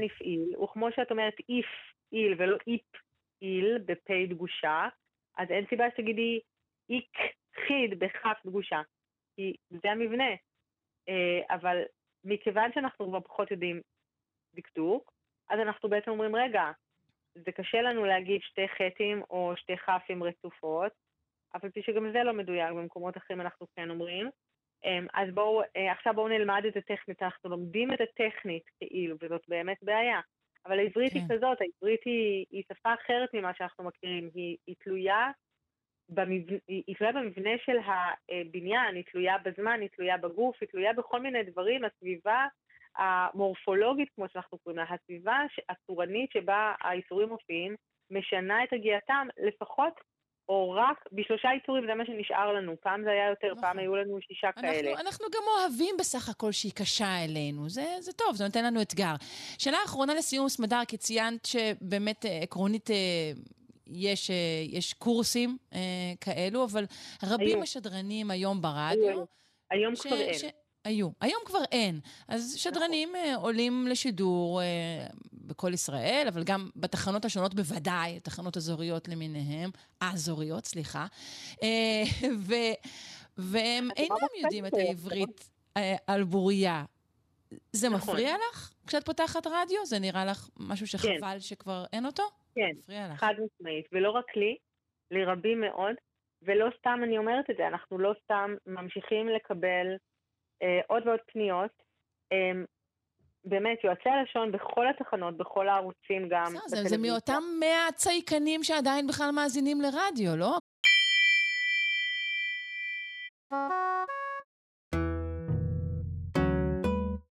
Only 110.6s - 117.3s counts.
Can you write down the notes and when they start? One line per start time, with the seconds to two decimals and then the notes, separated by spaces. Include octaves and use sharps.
110.84 B6 D7 G7
113.51 C#4
113.69 F#4
114.08 C#5
114.93 E2 E3
115.48 F1 A#2 D#3
116.35 D2 E3 F#3 C#4
116.84 D#2 G3 A3 B4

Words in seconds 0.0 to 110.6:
הפעיל, וכמו שאת אומרת איף איל ולא איפ איל דגושה, אז אין סיבה שתגידי איק חיד בכף דגושה, כי זה המבנה. אה, אבל מכיוון שאנחנו כבר פחות יודעים דקדוק, אז אנחנו בעצם אומרים, רגע, זה קשה לנו להגיד שתי חטים או שתי כ"ים רצופות, אף על פי שגם זה לא מדויק, במקומות אחרים אנחנו כן אומרים. אמ, אז בואו, אה, עכשיו בואו נלמד את הטכנית, אנחנו לומדים את הטכנית כאילו, וזאת באמת בעיה. אבל העברית כן. היא כזאת, העברית היא, היא שפה אחרת ממה שאנחנו מכירים, היא, היא תלויה במבנ... היא תלויה במבנה של הבניין, היא תלויה בזמן, היא תלויה בגוף, היא תלויה בכל מיני דברים, הסביבה המורפולוגית, כמו שאנחנו קוראים לה, הסביבה הצורנית שבה האיסורים מופיעים, משנה את הגיעתם לפחות או רק בשלושה יצורים, זה מה שנשאר לנו. פעם זה היה יותר, נכון. פעם היו לנו שישה אנחנו, כאלה. אנחנו גם אוהבים בסך הכל שהיא קשה אלינו. זה, זה טוב, זה נותן לנו אתגר. שאלה אחרונה לסיום, סמדר, כי ציינת שבאמת אה, עקרונית... אה, יש, אה, יש קורסים אה, כאלו, אבל רבים היו. משדרנים היום ברדיו. היו. היום ש, כבר אין. היו. היום כבר אין. אז שדרנים נכון. עולים לשידור אה, בכל ישראל, אבל גם בתחנות השונות בוודאי, תחנות אזוריות למיניהן, אזוריות, סליחה. אה, ו, והם אינם יודעים את העברית אה, על בוריה. זה נכון. מפריע לך כשאת פותחת רדיו? זה נראה לך משהו שחבל כן. שכבר אין אותו? כן, חד משמעית. ולא רק לי, לרבים מאוד, ולא סתם אני אומרת את זה, אנחנו לא סתם ממשיכים לקבל אה, עוד ועוד פניות. אה, באמת, יועצי הלשון בכל התחנות, בכל הערוצים גם. זה, זה מאותם מאה צייקנים שעדיין בכלל מאזינים לרדיו, לא?